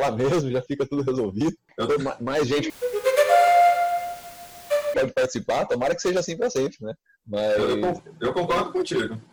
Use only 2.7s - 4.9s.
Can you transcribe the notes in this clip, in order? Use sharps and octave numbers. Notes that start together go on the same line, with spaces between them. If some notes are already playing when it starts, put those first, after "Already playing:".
B4
G#4
C5
D5
F5
D5